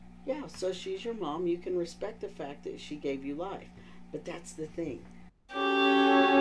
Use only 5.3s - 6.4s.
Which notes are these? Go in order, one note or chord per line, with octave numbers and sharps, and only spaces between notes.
C#4 F#4 G4 A4 C#5